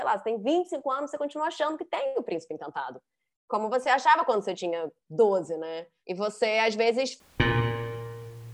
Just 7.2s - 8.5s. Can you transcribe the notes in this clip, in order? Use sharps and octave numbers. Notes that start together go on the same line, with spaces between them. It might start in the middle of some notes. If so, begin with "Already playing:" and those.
A#2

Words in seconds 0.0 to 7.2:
lá, você tem 25 anos, você continua achando que tem o príncipe encantado como você achava quando você tinha 12, né? E você, às vezes,